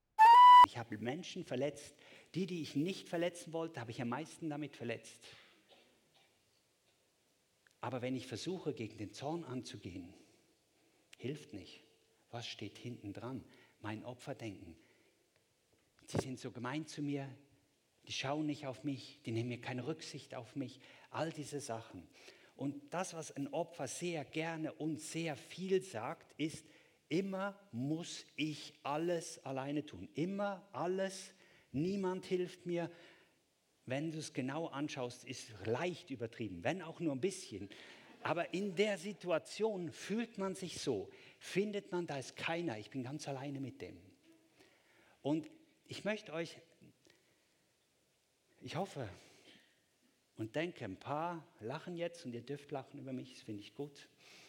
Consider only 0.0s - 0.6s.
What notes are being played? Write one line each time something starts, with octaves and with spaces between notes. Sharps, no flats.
A5
A#5
B5